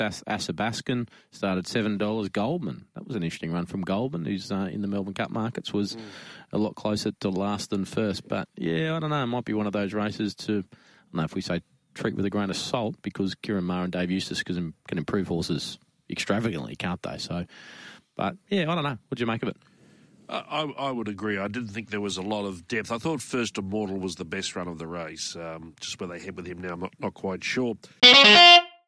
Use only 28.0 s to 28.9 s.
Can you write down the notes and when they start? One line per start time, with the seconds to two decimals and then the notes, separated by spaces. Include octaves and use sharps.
28.03 B3
28.14 C#4
28.24 G#3
28.35 F4